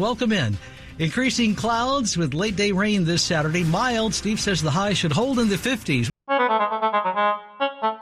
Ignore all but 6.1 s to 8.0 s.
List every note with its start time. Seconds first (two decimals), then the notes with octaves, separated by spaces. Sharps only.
6.29 C#4
6.39 B3
6.49 A3
6.59 G#3
6.71 A3
6.82 A3
6.93 G#3
7.04 F#3
7.16 G#3
7.61 C#4
7.83 A3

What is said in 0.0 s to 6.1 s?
Welcome in. Increasing clouds with late day rain this Saturday. Mild. Steve says the high should hold in the 50s.